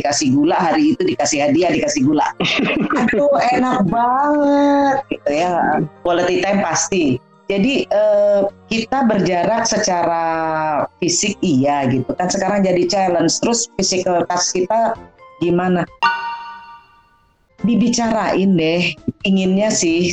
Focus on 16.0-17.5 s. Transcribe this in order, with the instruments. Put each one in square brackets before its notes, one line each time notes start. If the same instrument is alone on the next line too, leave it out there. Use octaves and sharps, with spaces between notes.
[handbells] A#5 D6 F#6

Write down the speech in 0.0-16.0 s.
dikasih gula hari itu dikasih hadiah dikasih gula. Aduh enak banget gitu ya. Quality time pasti. Jadi eh, kita berjarak secara fisik iya gitu kan sekarang jadi challenge terus physical touch kita gimana